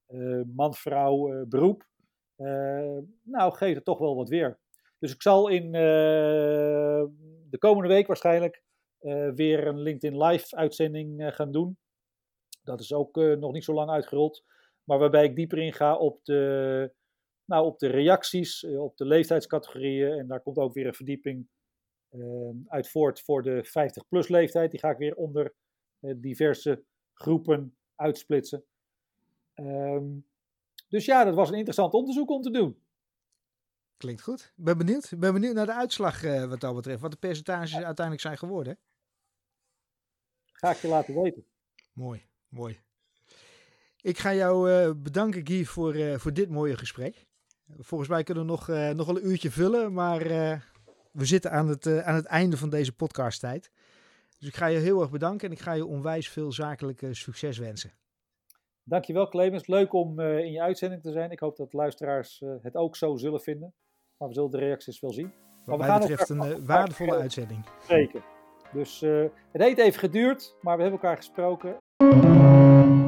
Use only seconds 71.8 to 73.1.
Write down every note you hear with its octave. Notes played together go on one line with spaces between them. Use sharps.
C#4
C3
E3
C#3